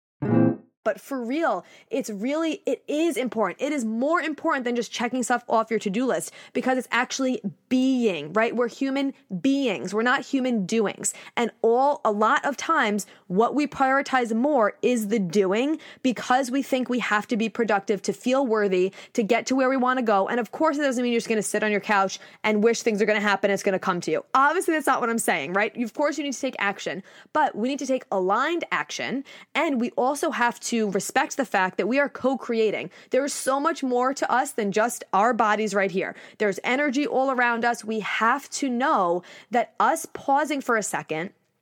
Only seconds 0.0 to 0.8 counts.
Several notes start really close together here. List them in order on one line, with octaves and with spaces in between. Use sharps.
D3 G#3 A#2 E3 C4